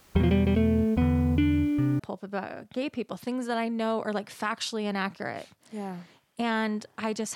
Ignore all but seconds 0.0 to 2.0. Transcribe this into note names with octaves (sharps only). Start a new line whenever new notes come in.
E2 B2 F3 G3
G3
G3
A3
E2 D3 B3
D4
C3